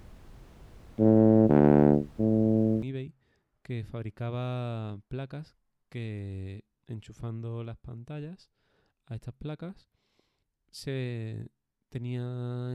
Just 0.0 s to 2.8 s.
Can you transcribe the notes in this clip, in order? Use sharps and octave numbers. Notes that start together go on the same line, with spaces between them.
A2
D2
A2